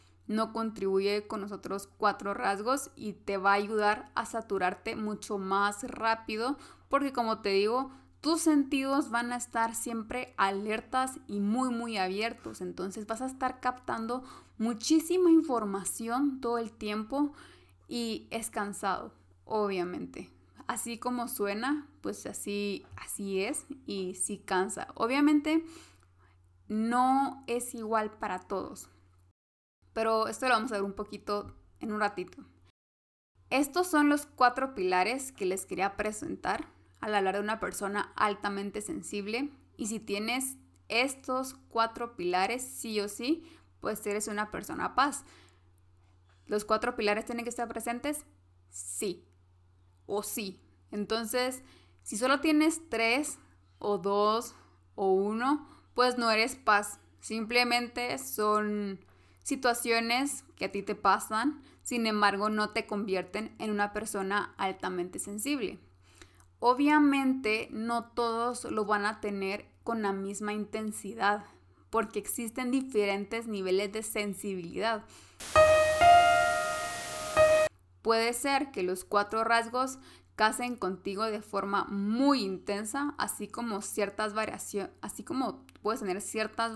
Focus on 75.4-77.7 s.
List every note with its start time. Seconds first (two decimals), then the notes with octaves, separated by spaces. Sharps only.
75.56 D#5
76.01 F5
77.37 D#5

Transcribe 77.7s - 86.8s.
Puede ser que los cuatro rasgos casen contigo de forma muy intensa, así como ciertas variaciones, así como puedes tener ciertas